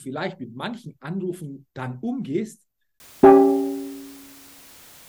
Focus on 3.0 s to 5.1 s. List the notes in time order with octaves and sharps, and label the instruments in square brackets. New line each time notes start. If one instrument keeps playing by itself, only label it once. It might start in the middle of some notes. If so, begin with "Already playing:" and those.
[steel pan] C#4 G4 E5 G#5